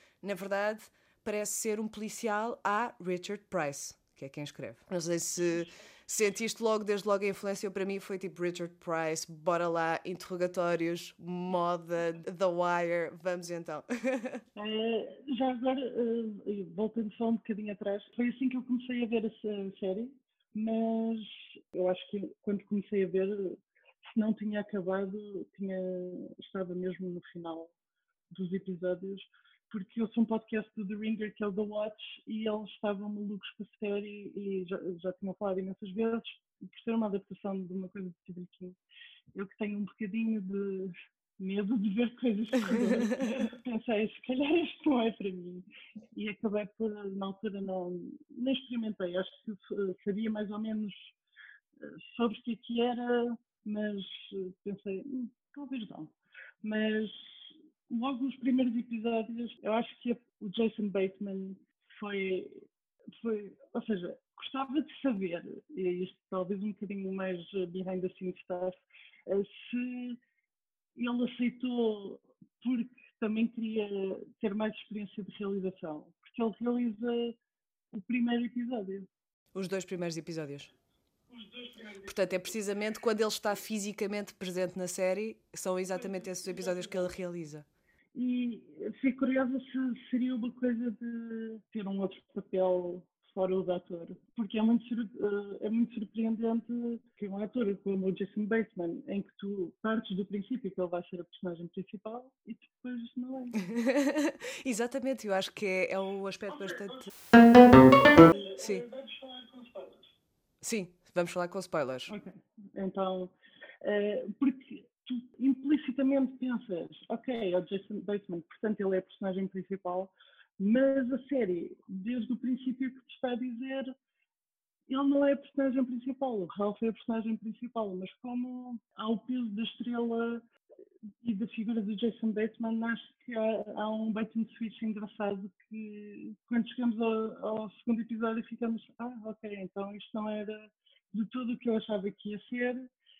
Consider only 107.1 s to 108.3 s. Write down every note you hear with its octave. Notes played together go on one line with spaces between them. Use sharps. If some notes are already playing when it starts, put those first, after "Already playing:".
A#3
B3
C3
C#5
D4
E3